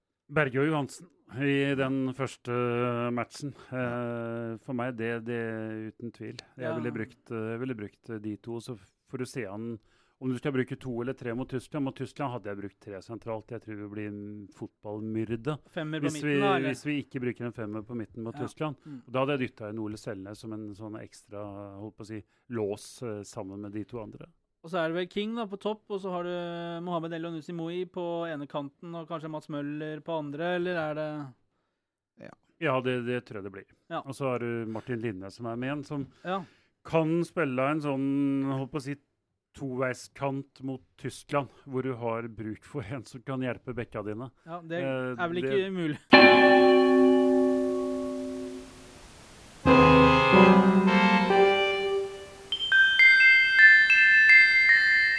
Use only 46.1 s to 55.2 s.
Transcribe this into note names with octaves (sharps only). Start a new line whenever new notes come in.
C4 F#4 D5 G5 G#5
D#2 C3 C4 G#4 B4 C5
F#3 G3 B5
A#3 A4 C5
G4 D5
G7
G6
C7
E7
A6
E7
C7
A#6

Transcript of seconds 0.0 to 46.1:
Berge og Johansen i den første matchen. Eh, for meg, det, det uten tvil. Jeg ville brukt, eh, jeg ville brukt de to. Så får du se an om du skal bruke to eller tre mot Tyskland. Mot Tyskland hadde jeg brukt tre sentralt. Jeg tror vi blir en fotballmyrde. Hvis vi, hvis vi ikke bruker en femmer på midten mot Ja. Tyskland. Mm. Og da hadde jeg dytta inn Ole Selnes som en sånn ekstra holdt på å si, lås eh, sammen med de to andre. Og så er det vel King da på topp, og så har du Mohammed El Onusi Moi på ene kanten, og kanskje Mats Møller på andre, eller er det Ja, det, det tror jeg det blir. Ja. Og så har du Martin Linne som er med igjen, som Ja. kan spille en sånn holdt på å si, toveiskant mot Tyskland, hvor du har bruk for en som kan hjelpe bekka dine. ja det Eh, er vel ikke det mulig.